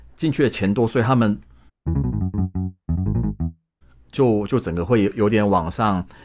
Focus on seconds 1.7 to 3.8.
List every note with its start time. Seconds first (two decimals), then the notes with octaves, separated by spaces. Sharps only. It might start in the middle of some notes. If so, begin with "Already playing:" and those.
1.87 E2 E3
1.95 C#2 C#3
2.04 B1 B2
2.12 G#1 G#2
2.21 F#2
2.34 G#2
2.38 F#2
2.55 F#2
2.89 E2
2.97 F#2
3.06 G#1 G#2
3.15 A#1 A#2
3.23 G#1 G#2
3.40 E2